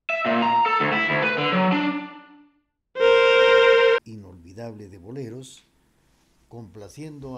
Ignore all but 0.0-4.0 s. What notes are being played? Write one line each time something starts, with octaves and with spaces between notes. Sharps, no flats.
E5
A#2
A#5
A4
D2
E4
D2
B4
D3
F#3
D4
A#4 C5